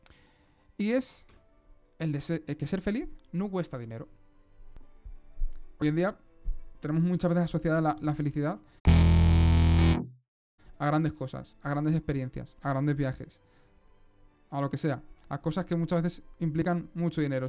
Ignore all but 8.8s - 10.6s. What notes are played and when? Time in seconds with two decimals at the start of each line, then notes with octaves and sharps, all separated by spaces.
8.87 E1 E2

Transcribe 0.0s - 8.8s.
Y es el de que ser feliz no cuesta dinero. Hoy en día tenemos muchas veces asociada la, felicidad